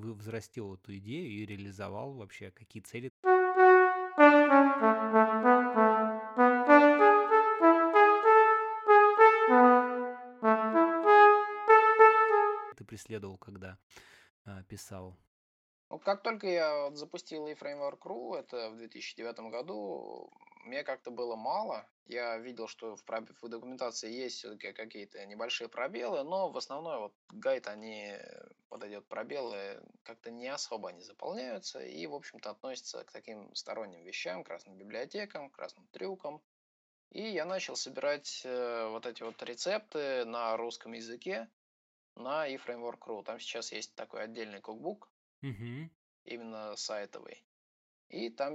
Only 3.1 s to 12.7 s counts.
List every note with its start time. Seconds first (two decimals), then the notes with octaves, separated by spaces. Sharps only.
3.26 F#4
3.57 F#4
4.19 D4
4.50 C#4
4.82 A3
5.13 A3
5.44 B3
5.75 A3
6.38 B3
6.69 D4
7.00 G#4
7.31 A4
7.62 E4
7.94 G#4
8.24 A4
8.88 G#4
9.19 A4
9.50 B3
10.44 A3
10.74 E4
11.06 G#4
11.68 A4
11.99 A4
12.30 G#4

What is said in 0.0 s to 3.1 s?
вы взрастил эту идею и реализовал вообще, какие цели